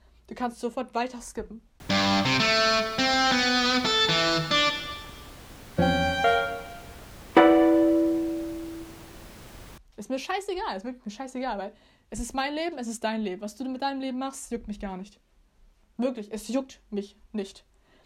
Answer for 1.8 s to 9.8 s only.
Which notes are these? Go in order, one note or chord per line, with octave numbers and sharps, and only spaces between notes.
G2
C3
A3
C4
B3
A4
E3
D4
E2 F3 C4 C#4 G5
A#4 C#5 F5
E4 B4 D5 F#5